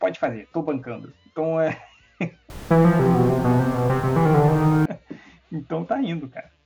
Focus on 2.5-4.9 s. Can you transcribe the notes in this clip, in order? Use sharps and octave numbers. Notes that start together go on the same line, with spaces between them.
E3
F3
C3
B2
C3
B2
C3
B2
C3
C3
E3
D#3
D3
D#3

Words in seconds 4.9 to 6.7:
então tá indo, cara.